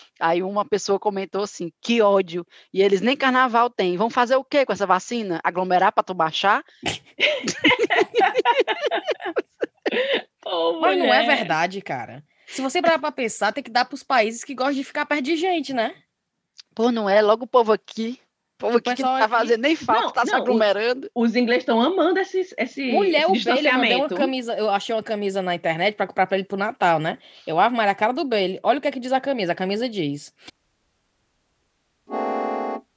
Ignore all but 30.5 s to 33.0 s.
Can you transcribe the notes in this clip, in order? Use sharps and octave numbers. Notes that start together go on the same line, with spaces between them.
A3 A#3 C4 D4 F#4 G#4